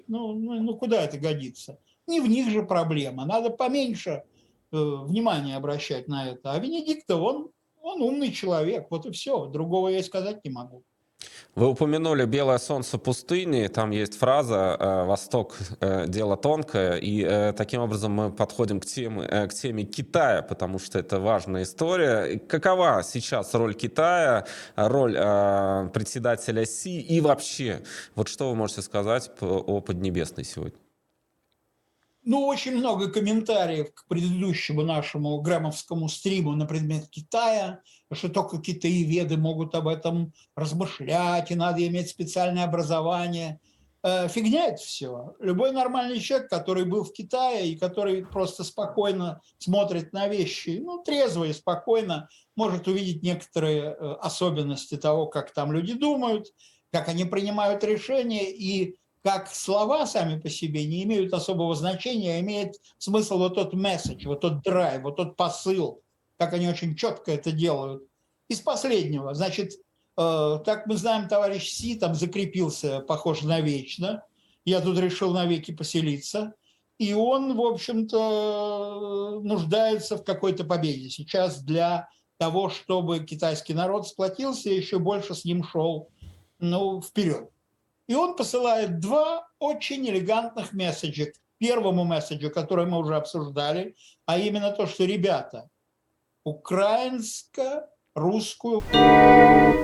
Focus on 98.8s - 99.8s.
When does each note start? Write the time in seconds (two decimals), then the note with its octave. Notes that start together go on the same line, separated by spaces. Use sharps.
98.93 D3 A3 D4 D#4 G4 A#4 B4 F#5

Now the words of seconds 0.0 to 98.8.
Ну, ну, ну куда это годится? Не в них же проблема. Надо поменьше э, внимания обращать на это. А Венедиктов, он, он умный человек. Вот и все. Другого я и сказать не могу. Вы упомянули «Белое солнце пустыни», там есть фраза э, «Восток э,– дело тонкое», и э, таким образом мы подходим к теме, к теме Китая, потому что это важная история. Какова сейчас роль Китая, роль председателя Си и вообще, вот что вы можете сказать о Поднебесной сегодня? Ну, очень много комментариев к предыдущему нашему граммовскому стриму на предмет Китая, что только китаеведы могут об этом размышлять, и надо иметь специальное образование. Э, фигня это все. Любой нормальный человек, который был в Китае и который просто спокойно смотрит на вещи, ну, трезво и спокойно, может увидеть некоторые э, особенности того, как там люди думают, как они принимают решения, и как слова сами по себе не имеют особого значения, а имеет смысл вот тот месседж, вот тот драйв, вот тот посыл, как они очень четко это делают. Из последнего, значит, э, так мы знаем, товарищ Си там закрепился, похоже, навечно. Я тут решил навеки поселиться. И он, в общем-то, нуждается в какой-то победе. Сейчас для того, чтобы китайский народ сплотился, еще больше с ним шел ну, вперед. И он посылает два очень элегантных месседжа. Первому месседжу, который мы уже обсуждали, а именно то, что, ребята, украинско-русскую